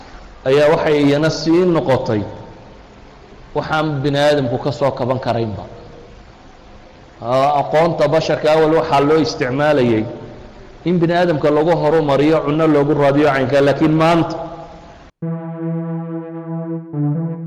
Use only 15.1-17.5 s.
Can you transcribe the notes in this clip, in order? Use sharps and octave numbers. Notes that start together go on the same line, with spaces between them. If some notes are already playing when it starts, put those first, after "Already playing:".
E3
D3
E3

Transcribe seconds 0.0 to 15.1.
ayaa waxay iyana sii noqotay waxaan bini aadamku ka soo kaban karaynba. Aqoonta basharka awal waxaa loo isticmaalayay in bini aadamka lagu horumariyo cunno loogu raadiyo caynka laakiin maanta